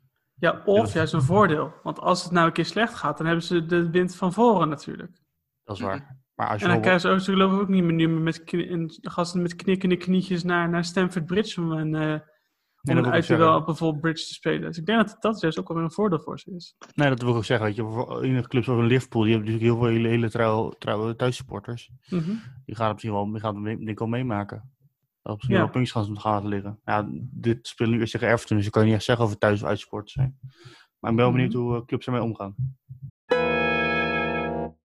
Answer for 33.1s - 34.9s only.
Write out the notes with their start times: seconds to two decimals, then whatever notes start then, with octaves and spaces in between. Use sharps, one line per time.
33.31 D#2 E3 A#3 A4 B4 G#5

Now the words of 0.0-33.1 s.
Ja, of Ja. juist een voordeel. Want als het nou een keer slecht gaat, dan hebben ze de wind van voren natuurlijk. Dat is waar. Maar als je En dan bijvoorbeeld- krijgen ze ook, niet meer nu met, gasten met knikkende knietjes naar, naar Stamford Bridge om een, eh om een ik zeggen. op een vol bridge te spelen. Dus ik denk dat dat juist ook wel weer een voordeel voor ze is. Nee, dat wil ik ook zeggen. Weet je, enige clubs zoals een Liverpool, die hebben natuurlijk heel veel hele, hele trouw, trouwe thuissupporters. Mhm. Die gaan het misschien wel, die gaan het denk ik wel meemaken. Dat op misschien Ja. wel puntjes gaan, gaan liggen. Ja, dit speelt nu eerst tegen Everton, dus ik kan je niet echt zeggen of het thuis of uitsport zijn. Maar ik ben wel Mhm. benieuwd hoe eh, clubs ermee omgaan.